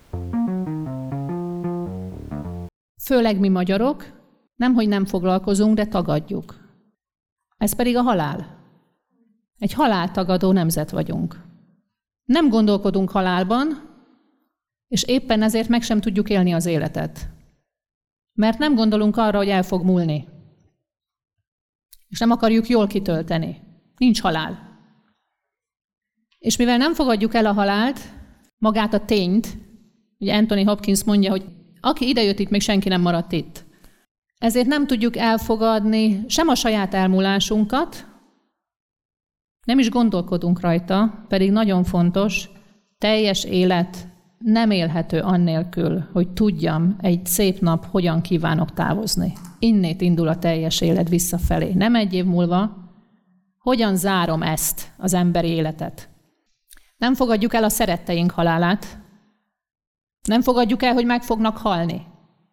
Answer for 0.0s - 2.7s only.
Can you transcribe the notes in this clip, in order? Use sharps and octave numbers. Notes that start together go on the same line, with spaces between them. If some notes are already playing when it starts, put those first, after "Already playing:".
F2
A#3
F#3
D#3
C3
C#3
F3
F3
F#2
D1
D2
F2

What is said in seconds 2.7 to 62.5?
főleg mi magyarok nem, hogy nem foglalkozunk, de tagadjuk. Ez pedig a halál. Egy haláltagadó nemzet vagyunk. Nem gondolkodunk halálban, és éppen ezért meg sem tudjuk élni az életet. Mert nem gondolunk arra, hogy el fog múlni és nem akarjuk jól kitölteni. Nincs halál. És mivel nem fogadjuk el a halált, magát a tényt, ugye Anthony Hopkins mondja, hogy aki idejött itt, még senki nem maradt itt. Ezért nem tudjuk elfogadni sem a saját elmúlásunkat, nem is gondolkodunk rajta, pedig nagyon fontos, teljes élet nem élhető annélkül, hogy tudjam egy szép nap hogyan kívánok távozni. Innét indul a teljes élet visszafelé. Nem egy év múlva, hogyan zárom ezt az emberi életet. Nem fogadjuk el a szeretteink halálát, nem fogadjuk el, hogy meg fognak halni.